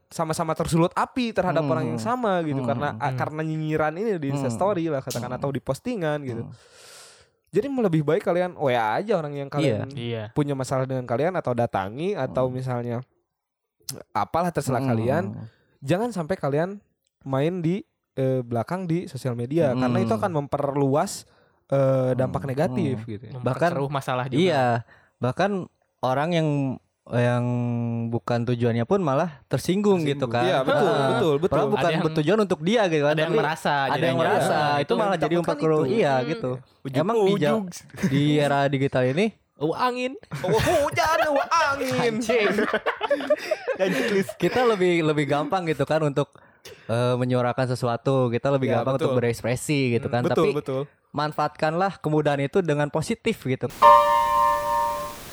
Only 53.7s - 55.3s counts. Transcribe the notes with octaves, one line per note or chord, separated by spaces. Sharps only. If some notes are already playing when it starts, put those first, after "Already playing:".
D5 A#5 C6 D6